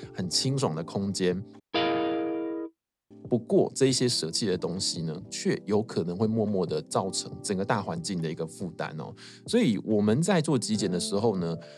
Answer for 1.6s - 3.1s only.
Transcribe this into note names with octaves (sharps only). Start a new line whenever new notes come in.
E4 G#4 A#4 D#5 F5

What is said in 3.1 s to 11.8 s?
不过这一些舍弃的东西呢，却有可能会默默的造成整个大环境的一个负担哦。所以我们在做极简的时候呢，